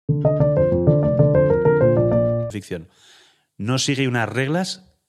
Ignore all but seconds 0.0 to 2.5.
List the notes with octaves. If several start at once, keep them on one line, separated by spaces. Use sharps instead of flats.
D3
D3 D#5
D3 D5
F2 C5
F2
D3 D5
F1 D5
D3 D5
F2 C5
F2 A#4
D3 A#4
A#2 C5
A#1 D5
A#2 D5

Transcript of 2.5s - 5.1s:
ficción, no sigue unas reglas,